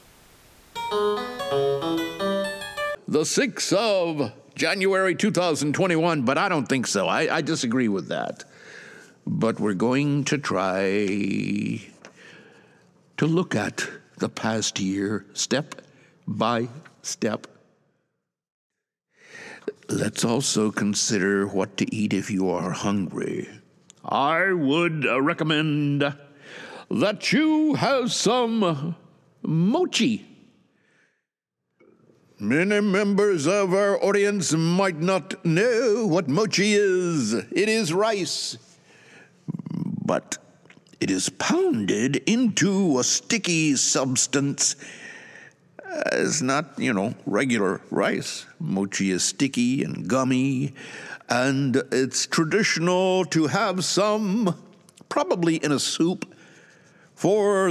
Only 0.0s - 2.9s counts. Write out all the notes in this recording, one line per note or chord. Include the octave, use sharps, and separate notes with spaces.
A#4
G#3
B3
C#5
C#3
E3
B4
G3
A5
G#5
D5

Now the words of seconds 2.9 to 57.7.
the 6th of January 2021, but I don't think so. I, I disagree with that. But we're going to try to look at the past year step by step. Let's also consider what to eat if you are hungry. I would uh, recommend that you have some mochi. Many members of our audience might not know what mochi is. It is rice, but it is pounded into a sticky substance. Uh, it's not, you know, regular rice. Mochi is sticky and gummy, and it's traditional to have some, probably in a soup, for